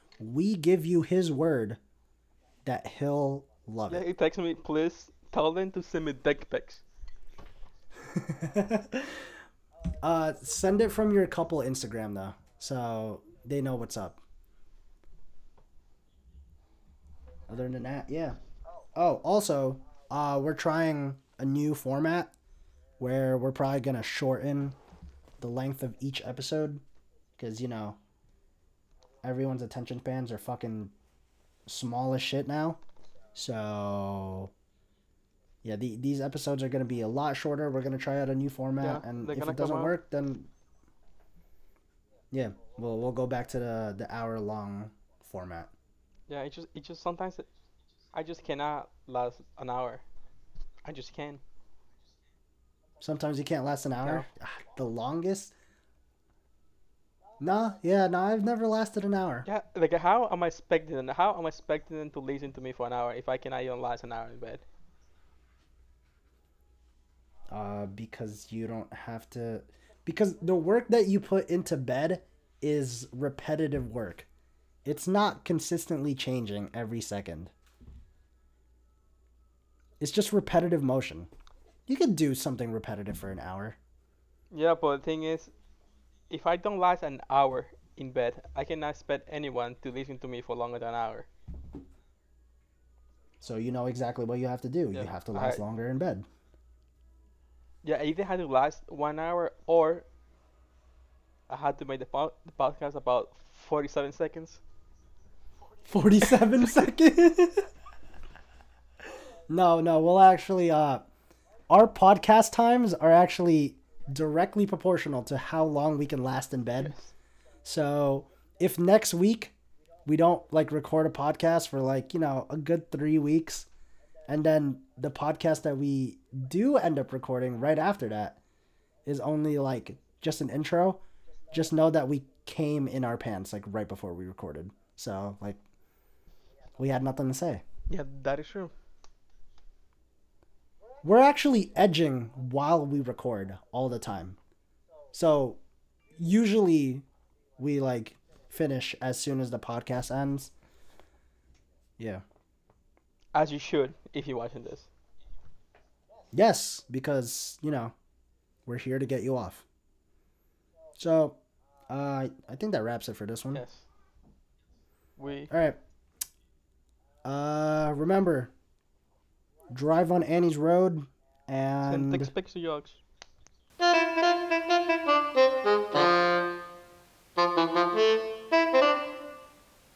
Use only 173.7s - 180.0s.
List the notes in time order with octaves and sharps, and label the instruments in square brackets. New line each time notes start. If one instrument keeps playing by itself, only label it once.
[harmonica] F4
E4
E4
F4
E4
F4
E4
D4
C4
G#3
D3 F3
F3
E3
F3
A3
E4
C4
D4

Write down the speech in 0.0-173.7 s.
We give you his word that he'll love Yeah, it. he texted me, please tell them to send me dick pics. uh, send it from your couple Instagram though, so they know what's up. Other than that, yeah. Oh, also, uh, we're trying a new format where we're probably gonna shorten the length of each episode, because you know, everyone's attention spans are fucking small as shit now. So, yeah, the, these episodes are gonna be a lot shorter. We're gonna try out a new format, Yeah, and if it doesn't work, then yeah, we'll we'll go back to the the hour long format. Yeah, it just, it just sometimes, it, I just cannot last an hour. I just can't. Sometimes you can't last an hour. Ah, The longest. Nah, yeah, no, I've never lasted an hour. Yeah, like how am I expecting them? How am I expecting them to listen to me for an hour if I cannot even last an hour in bed? Uh, because you don't have to. Because the work that you put into bed is repetitive work. It's not consistently changing every second. It's just repetitive motion. You could do something repetitive for an hour. Yeah, but the thing is, if I don't last an hour in bed, I cannot expect anyone to listen to me for longer than an hour. So you know exactly what you have to do. Yeah, You have to last I- longer in bed. Yeah, I either had to last one hour or I had to make the, po- the podcast about 47 seconds. 47 seconds. no, no, we'll actually uh our podcast times are actually directly proportional to how long we can last in bed. Yes. So, if next week we don't like record a podcast for like, you know, a good 3 weeks and then the podcast that we do end up recording right after that is only like just an intro, just know that we came in our pants like right before we recorded. So, like we had nothing to say. Yeah, that is true. We're actually edging while we record all the time. So usually we like finish as soon as the podcast ends. Yeah. As you should if you're watching this. Yes, because, you know, we're here to get you off. So, uh, I think that wraps it for this one. Yes. We. All right. Uh, remember, drive on Annie's road and. Send dick pics to Josh.